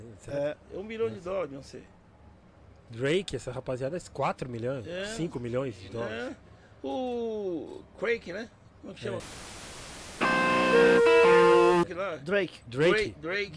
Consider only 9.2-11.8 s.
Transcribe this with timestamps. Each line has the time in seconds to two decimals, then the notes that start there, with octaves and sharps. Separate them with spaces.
10.22 B1 C5
10.72 A#4
11.06 E4
11.24 F3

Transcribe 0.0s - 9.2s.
Né? É, É um milhão de dólares, Beyoncé. Drake, essa rapaziada, é 4 milhões, É. 5 milhões de dólares. É. O Craig, né? Como é que chama É.